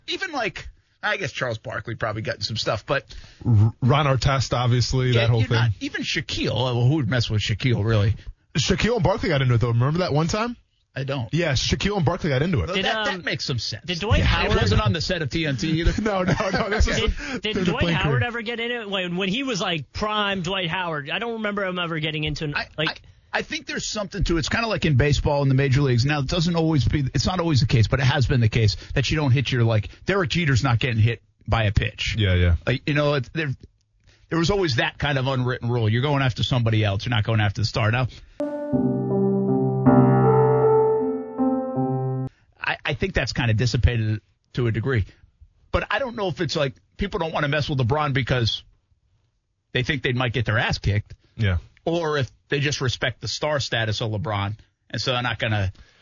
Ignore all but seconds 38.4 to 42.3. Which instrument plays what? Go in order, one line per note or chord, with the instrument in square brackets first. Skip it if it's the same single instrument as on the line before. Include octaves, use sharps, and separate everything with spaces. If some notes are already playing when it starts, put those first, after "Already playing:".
Already playing: [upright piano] D4
C2
G3
C3
C2
A4
A4
C4
C4
C3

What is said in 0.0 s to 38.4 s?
Even like, I guess Charles Barkley probably got in some stuff, but R- Ron Artest, obviously, yeah, that whole thing. not, even Shaquille. Well, who would mess with Shaquille, really? Shaquille and Barkley got into it though. Remember that one time? I don't. Yeah, Shaquille and Barkley got into it. Did, that, um, that makes some sense. did Dwight It Howard- wasn't on the set of TNT either. No, no, no. This is Did, did Dwight Howard career. ever get in it when when he was like prime Dwight Howard? I don't remember him ever getting into an, I, like. I, I think there's something to it. It's kind of like in baseball in the major leagues. Now, it doesn't always be, it's not always the case, but it has been the case that you don't hit your, like, Derek Jeter's not getting hit by a pitch. Yeah, yeah. Like, you know, it, there, there was always that kind of unwritten rule. You're going after somebody else. You're not going after the star. Now,